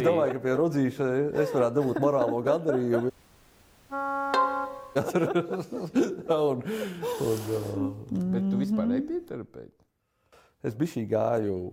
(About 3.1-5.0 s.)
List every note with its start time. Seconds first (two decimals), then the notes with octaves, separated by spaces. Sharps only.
3.91 C#4
4.34 C5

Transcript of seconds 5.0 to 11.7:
Ja, tur, un, un, uh, Bet tu vispār ej pie terapeita. Es biju gāju